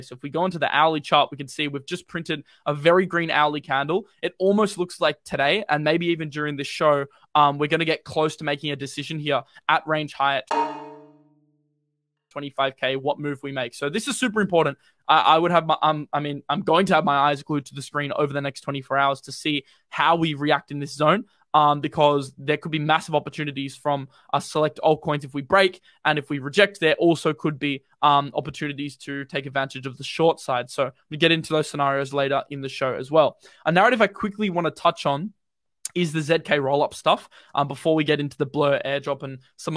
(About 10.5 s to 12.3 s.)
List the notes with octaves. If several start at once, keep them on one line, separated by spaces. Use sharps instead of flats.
D3 D#4 A#5